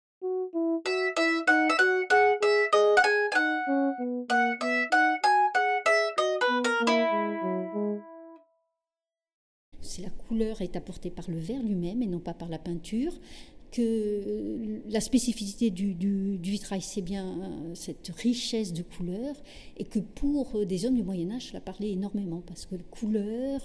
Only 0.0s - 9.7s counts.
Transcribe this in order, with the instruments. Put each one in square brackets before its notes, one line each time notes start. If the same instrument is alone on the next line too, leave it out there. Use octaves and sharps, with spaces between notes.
[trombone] F#4
E4
[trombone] F#4 [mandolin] E5
[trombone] E4 [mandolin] E5
[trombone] D#4 [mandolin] F#5
[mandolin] E5
[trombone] F#4 [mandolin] F#5
[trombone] G#4 [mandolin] F#5
[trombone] G#4 [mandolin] E5
[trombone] G#4 [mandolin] D#5
[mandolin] F#5
[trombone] G#4 [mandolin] G#5
[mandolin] G#5
[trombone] D#4 [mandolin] F#5
[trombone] C#4
B3
[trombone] A#3 [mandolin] F#5
[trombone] B3 [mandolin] E5
[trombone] D#4 [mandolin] F#5
[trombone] F#4 [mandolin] G#5
[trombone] G#4 [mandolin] F#5
[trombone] G#4 [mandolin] E5
[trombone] F#4 [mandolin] D#5
[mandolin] B4
[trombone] B3
[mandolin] A#4
[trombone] A#3
[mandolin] E4
[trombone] G#3
F#3
G#3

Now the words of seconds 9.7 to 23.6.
la couleur est apportée par le verre lui-même et non pas par la peinture que la spécificité du, vitrail, c'est bien euh, cette richesse de couleurs, et que pour euh, des hommes du Moyen Âge, cela parlait énormément, parce que couleur,